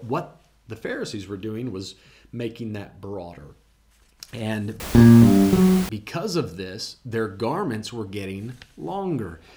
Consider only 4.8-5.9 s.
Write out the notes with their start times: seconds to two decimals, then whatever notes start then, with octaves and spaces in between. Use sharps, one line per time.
4.95 A#2
5.22 G2
5.53 F#3